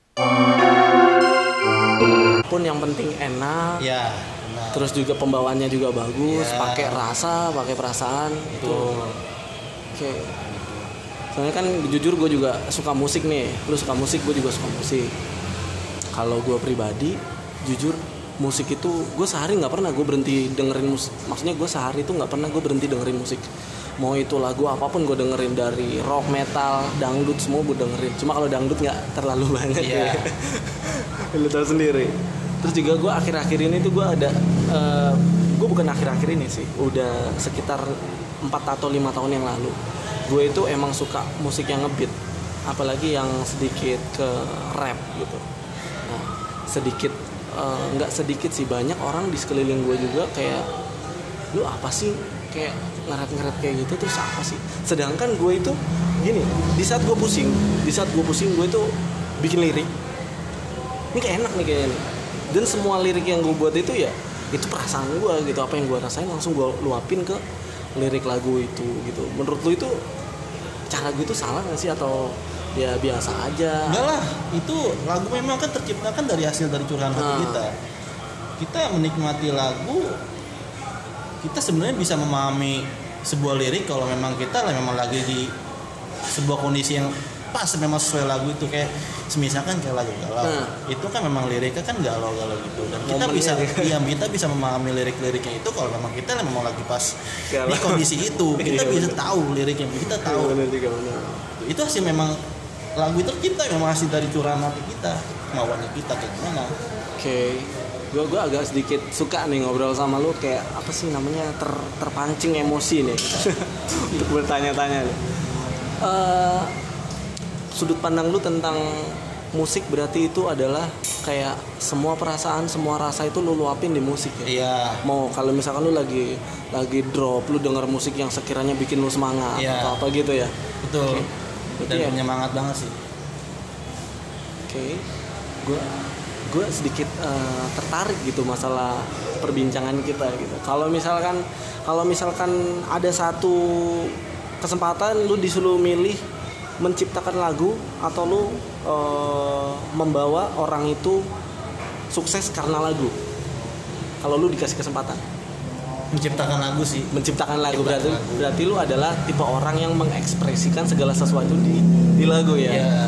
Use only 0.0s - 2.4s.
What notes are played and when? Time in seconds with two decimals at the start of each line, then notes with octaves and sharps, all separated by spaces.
0.17 B2 C4 D5 C#6
0.58 F4 F#4
0.90 C5 F6
1.21 C6
1.59 A2 G4 F6 D7
2.00 A#2 A4 C5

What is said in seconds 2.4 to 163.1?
pun yang penting enak, ya benar. terus juga pembawaannya juga bagus, Iya. pakai rasa, pakai perasaan. Itu. Oke. Soalnya kan jujur gue juga suka musik nih. Lu suka musik, gue juga suka musik. Kalau gue pribadi, jujur musik itu gue sehari nggak pernah gue berhenti dengerin musik. Maksudnya gue sehari itu nggak pernah gue berhenti dengerin musik. Mau itu lagu apa pun gue dengerin dari rock, metal, dangdut semua gue dengerin. Cuma kalau dangdut nggak terlalu banget Iya. ya. Lu tahu sendiri. Terus juga gue akhir-akhir ini tuh gue ada, gue bukan akhir-akhir ini sih, udah sekitar 4 atau lima tahun yang lalu. Gue itu emang suka musik yang ngebeat, apalagi yang sedikit ke rap gitu. Nah, sedikit eh, nggak sedikit sih banyak orang di sekeliling gue juga kayak lu apa sih? Kayak ngeret-ngeret kayak gitu terus apa sih? Sedangkan gue itu gini di saat gue pusing di saat gue pusing gue itu bikin lirik. Ini kayak enak nih kayaknya dan semua lirik yang gue buat itu ya itu perasaan gue gitu apa yang gue rasain langsung gue luapin ke lirik lagu itu gitu menurut lu itu cara gue itu salah gak sih atau ya biasa aja Enggak lah, itu lagu memang kan terciptakan dari hasil dari curahan hati Ah. kita. Kita menikmati lagu, kita sebenarnya bisa memahami sebuah lirik kalau memang kita lah memang lagi di sebuah kondisi yang pas memang sesuai lagu itu kayak semisalkan kayak lagu galau. Nah. itu kan memang liriknya kan galau-galau gitu. Dan kita Momennya bisa gitu. iya kita bisa memahami lirik-liriknya itu kalau memang kita memang lagi pas Galau. di kondisi itu. Kita Iya, bisa tahu liriknya kita Iya, tahu. itu hasil memang lagu itu kita memang hasil dari curahan hati kita kemauannya kita kayak gimana? Oke, gue gue agak sedikit suka nih ngobrol sama lu kayak apa sih namanya ter, terpancing emosi nih. Untuk bertanya-tanya nih. Eh, sudut pandang lu tentang musik berarti itu adalah kayak semua perasaan, semua rasa itu lu luapin di musik ya. iya Mau kalau misalkan lu lagi lagi drop, lu denger musik yang sekiranya bikin lu semangat Iya. atau apa gitu ya. betul Berarti dan ya- penyemangat banget sih Oke, gue gue sedikit eh, tertarik gitu masalah perbincangan kita gitu. Kalau misalkan kalau misalkan ada satu kesempatan lu disuruh milih menciptakan lagu atau lu eh, membawa orang itu sukses karena lagu. Kalau lu dikasih kesempatan menciptakan lagu sih menciptakan lagu berarti Menciptakan lagu. berarti lu adalah tipe orang yang mengekspresikan segala sesuatu di di lagu ya. Iya.